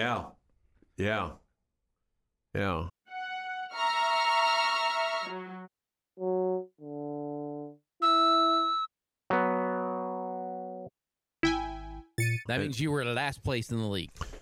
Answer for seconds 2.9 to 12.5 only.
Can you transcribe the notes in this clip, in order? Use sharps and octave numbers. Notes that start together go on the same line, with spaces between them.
F#5
E5 A#5 C#6 F6
F#3
F#3
D3
E4 E6
F#3 B3
G#1 E4 G5 G#5
A#2 A6 C#7 D#7